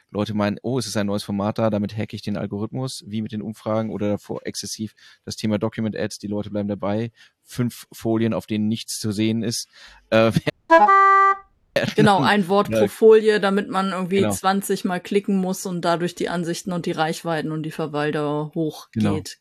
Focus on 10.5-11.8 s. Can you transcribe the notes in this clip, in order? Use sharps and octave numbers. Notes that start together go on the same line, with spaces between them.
E4
G#3
G4